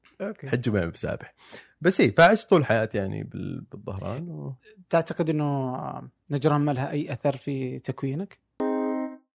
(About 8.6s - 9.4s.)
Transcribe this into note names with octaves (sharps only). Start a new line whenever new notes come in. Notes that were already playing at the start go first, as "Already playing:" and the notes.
Already playing: C4 D#4 G#4